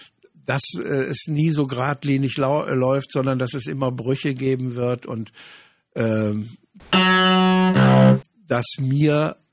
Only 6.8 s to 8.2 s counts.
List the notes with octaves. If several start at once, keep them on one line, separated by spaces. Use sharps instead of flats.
F#3
C2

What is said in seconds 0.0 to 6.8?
dass äh, es nie so geradlinig äh, läuft, sondern dass es immer Brüche geben wird und ähm,